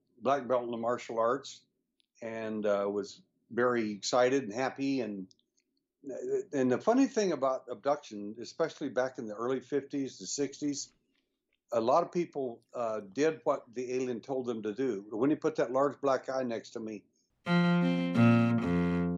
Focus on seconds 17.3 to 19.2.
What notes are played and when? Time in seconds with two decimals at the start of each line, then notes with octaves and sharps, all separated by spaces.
17.46 F3
17.82 C4
18.15 A#2
18.62 F2